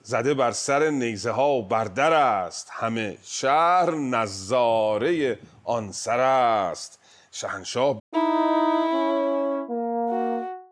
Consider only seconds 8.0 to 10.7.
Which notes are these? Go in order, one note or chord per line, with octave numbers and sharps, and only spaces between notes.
D#4 E4
C#4
A#3
F#4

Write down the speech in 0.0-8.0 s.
زده بر سر نیزه ها بر در است. همه شهر نظاره آن سر است. شهنشاه